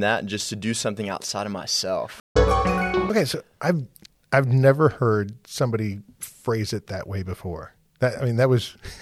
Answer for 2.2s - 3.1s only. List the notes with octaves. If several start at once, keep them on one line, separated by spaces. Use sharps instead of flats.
B1 G2 A4 B4 C#5
G5 C#6 D6
F#3 F#5 D#7
F#6 C#7
C2 F#4